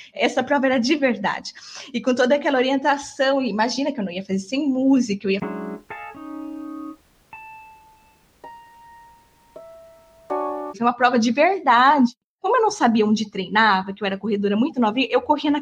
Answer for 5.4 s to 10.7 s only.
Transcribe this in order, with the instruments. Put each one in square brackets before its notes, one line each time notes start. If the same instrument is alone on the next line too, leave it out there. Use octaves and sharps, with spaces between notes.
[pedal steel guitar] F#3 G#3 C#4 D4 E4
A4 D#5 F5 G#5 A5
C#4 D#4
A5
[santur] A#5
E5
D4 F#4 C#5 G#5